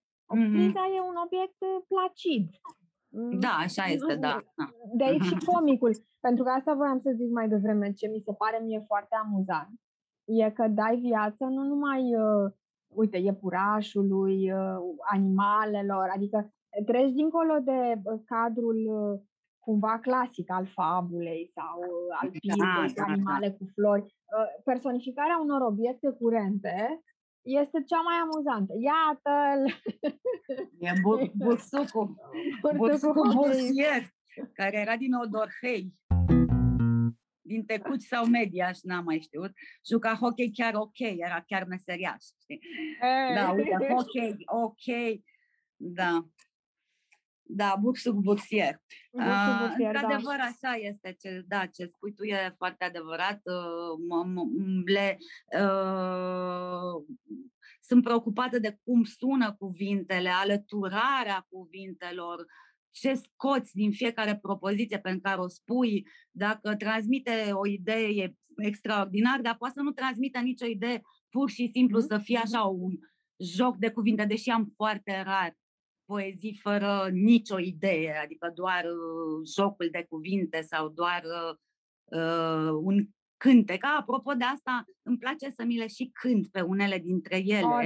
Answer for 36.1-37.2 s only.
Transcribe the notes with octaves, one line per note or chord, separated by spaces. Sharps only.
F2
C2 E3 G3 B3
A#1 B2
A#2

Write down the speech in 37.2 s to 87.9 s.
din Tecuci sau Mediaș, n-am mai știut. Juca hockey chiar ok, era chiar meseriaș, știi? Da, uite, hockey, ok, da. Da, bursuc bursier. Bursul Uh, bursier, da. într-adevăr, așa este. Ce, da, ce spui tu e foarte adevărat. Uh, m- m- le, uh, sunt preocupată de cum sună cuvintele, alăturarea cuvintelor, ce scoți din fiecare propoziție pe care o spui, dacă transmite o idee extraordinar, dar poate să nu transmită nicio idee, pur și simplu Mhm. să fie așa un joc de cuvinte, deși am foarte rar poezii fără nicio idee, adică doar uh, jocul de cuvinte sau doar uh, uh, un cântec. A, apropo de asta, îmi place să mi le și cânt pe unele dintre ele.